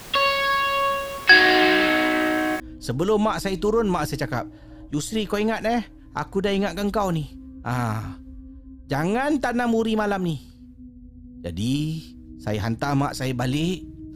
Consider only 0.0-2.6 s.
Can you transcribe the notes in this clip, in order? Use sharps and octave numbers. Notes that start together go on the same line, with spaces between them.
C#5
D#4 F#4 G#6